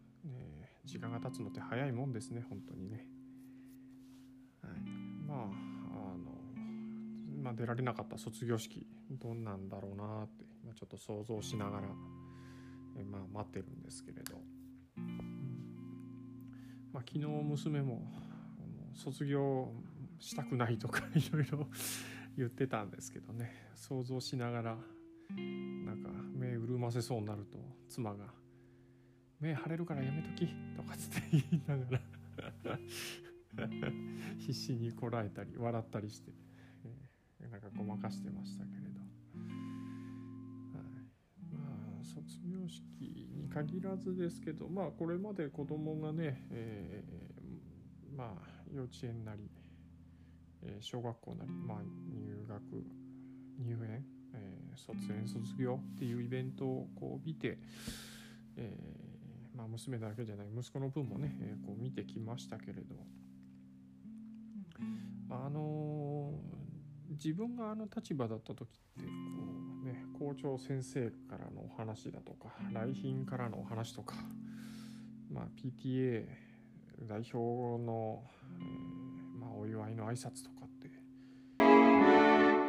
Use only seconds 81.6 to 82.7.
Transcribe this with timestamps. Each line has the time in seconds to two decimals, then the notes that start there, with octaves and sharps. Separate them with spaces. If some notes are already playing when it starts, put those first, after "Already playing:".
Already playing: A#3 C#4 E4 G#4
81.99 A3 D4 F#4 A4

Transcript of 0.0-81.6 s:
ね、時間が経つのって早いもんですね本当にね。はい、まあまあ、出られなかった卒業式どんなんだろうなって今ちょっと想像しながらえ、まあ、待ってるんですけれど、まあ、昨日娘も卒業したくないとか いろいろ言ってたんですけどね想像しながらなんか目潤ませそうになると妻が「目腫れるからやめとき」とかつって 言いながら必死にこらえたり笑ったりして。えーなんかごまかしてましたけれど、はい、まあ卒業式に限らずですけどまあこれまで子供がね、えーまあ幼稚園なり、えー小学校なり、まあ、入学入園、えー卒園卒業っていうイベントをこう見て、えーまあ、娘だけじゃない息子の分もね、えーこう見てきましたけれど。あのー自分があの立場だった時ってこうね校長先生からのお話だとか来賓からのお話とか、まあ、PTA 代表の、えーまあ、お祝いの挨拶とかって、